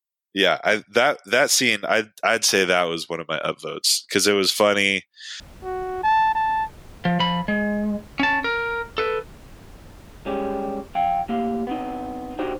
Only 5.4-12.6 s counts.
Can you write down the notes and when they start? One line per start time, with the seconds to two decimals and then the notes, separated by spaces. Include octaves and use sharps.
5.64 F#4
6.04 A5
6.35 A5
7.05 F3
7.20 F3 B5
7.48 G#3
8.20 C#4 A5
8.44 A#4
8.98 A4 B4
10.26 G3 G#3 C#4 G4
10.95 F3 F5 G5
11.28 A2 A#3 G4 F5
11.67 B3 C4 D#4
12.39 D4 D#4 F#4 G4 C5 G5